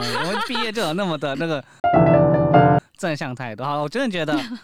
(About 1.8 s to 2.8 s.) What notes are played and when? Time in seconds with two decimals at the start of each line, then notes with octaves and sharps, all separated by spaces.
1.84 F5
1.93 F1 E2 D3 E5
2.06 E5
2.13 D5
2.34 D5
2.53 F1 D3 F5